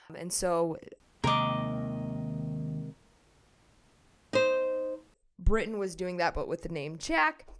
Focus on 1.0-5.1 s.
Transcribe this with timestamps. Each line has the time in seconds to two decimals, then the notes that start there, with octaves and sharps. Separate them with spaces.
1.24 D#2 C3 D#3 G#3 A#4 D#5 D6
4.33 D#4 C5